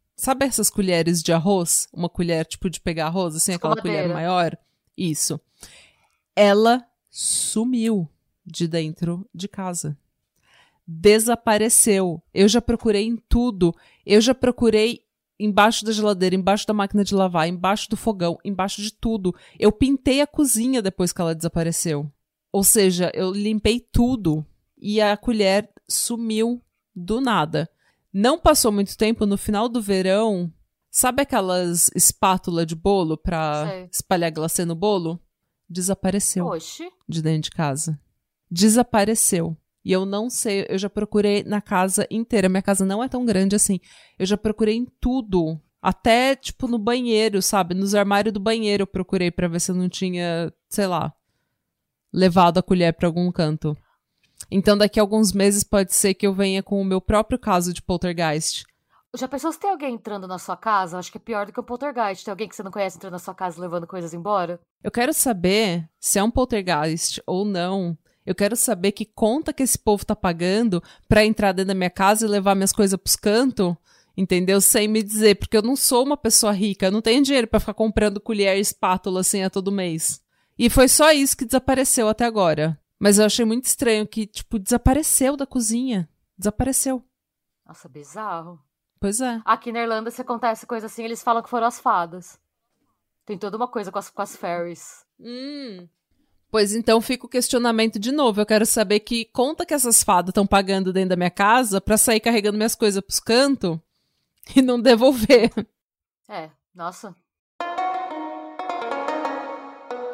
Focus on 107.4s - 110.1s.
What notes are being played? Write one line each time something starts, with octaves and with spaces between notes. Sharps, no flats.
F4
F#4
F4
D#4
F#4
F4
A#3
C#4
D#4
C#4
B3